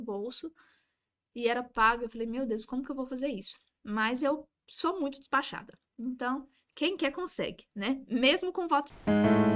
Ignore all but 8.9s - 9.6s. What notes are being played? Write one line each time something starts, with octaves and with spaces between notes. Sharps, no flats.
G#2 G#3
A2 A3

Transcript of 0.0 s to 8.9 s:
bolso e era pago. Eu falei, meu Deus, como que eu vou fazer isso? Mas eu sou muito despachada. Então, quem quer consegue, né? Mesmo com voto